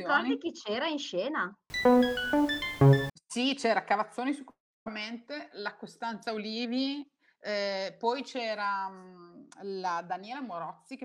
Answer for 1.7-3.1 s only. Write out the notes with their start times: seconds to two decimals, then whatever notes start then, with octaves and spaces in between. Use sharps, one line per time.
1.74 B6
1.85 B3
2.02 G#6
2.17 F#6
2.33 D4
2.49 A6
2.62 C6
2.81 C#3
2.93 A6